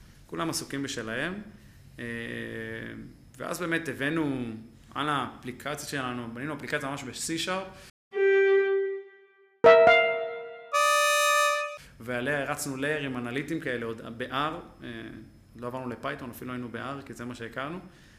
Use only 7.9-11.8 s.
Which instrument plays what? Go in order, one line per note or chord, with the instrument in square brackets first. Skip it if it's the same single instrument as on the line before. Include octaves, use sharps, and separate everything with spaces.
[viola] G4
[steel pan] A#4 E5
F5
[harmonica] D5 D#6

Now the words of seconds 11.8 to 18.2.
ועליה הרצנו ליירים אנליטיים כאלה עוד ב-R, לא עברנו לפייתון, אפילו היינו ב-R, כי זה מה שהכרנו.